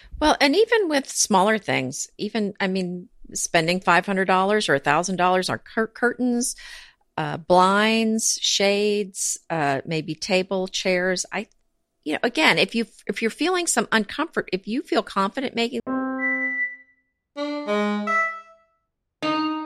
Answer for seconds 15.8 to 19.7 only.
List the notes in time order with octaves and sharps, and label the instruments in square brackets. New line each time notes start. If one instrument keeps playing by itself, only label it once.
[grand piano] C4
[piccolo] B6
[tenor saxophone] D4
G#3
E5
[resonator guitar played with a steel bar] D#4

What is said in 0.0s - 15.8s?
Well, and even with smaller things, even, I mean, spending $500 or $1,000 on cur- curtains, uh, blinds, shades, uh, maybe table, chairs. I you know, again, if you if you're feeling some uncomfort, if you feel confident making